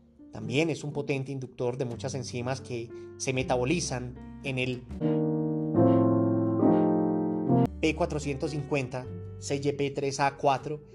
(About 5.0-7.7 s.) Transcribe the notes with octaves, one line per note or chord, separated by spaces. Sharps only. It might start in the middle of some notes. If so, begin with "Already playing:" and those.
Already playing: D#3 A#3 D4
A2 F3 C4 F4
F3 A3 D#4 G4
C3 F3 A#3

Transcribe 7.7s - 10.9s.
P450, CYP3A4